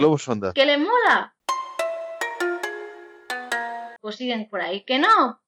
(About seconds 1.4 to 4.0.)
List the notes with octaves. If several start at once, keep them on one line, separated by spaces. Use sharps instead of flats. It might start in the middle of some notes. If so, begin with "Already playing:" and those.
C6
E5
A#4
F4
G#4
B3
A#3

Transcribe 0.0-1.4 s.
Globos sonda. ¿Que les mola?